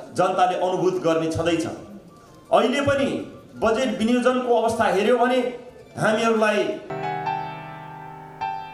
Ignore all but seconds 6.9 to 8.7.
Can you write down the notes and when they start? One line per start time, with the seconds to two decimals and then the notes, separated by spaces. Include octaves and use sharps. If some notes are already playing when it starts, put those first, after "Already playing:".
Already playing: C3 D#3 G3 C4 E5 F#5
7.03 F#5 G#5
7.26 G5 A5
8.41 G5 A5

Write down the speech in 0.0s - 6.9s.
जनताले अनुभूत गर्ने छँदैछ। अहिले पनि बजेट विनियोजनको अवस्था हेऱ्यो भने हामीहरूलाई